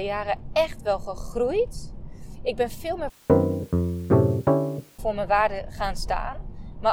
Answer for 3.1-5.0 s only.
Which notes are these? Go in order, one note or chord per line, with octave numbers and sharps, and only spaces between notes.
F#2 D#3 A#3 C4 B4
F2
F#2 A2 C3 G4 A4 C#5
D3 C#4 E4 G4 C#5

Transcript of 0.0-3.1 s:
jaren echt wel gegroeid. Ik ben veel meer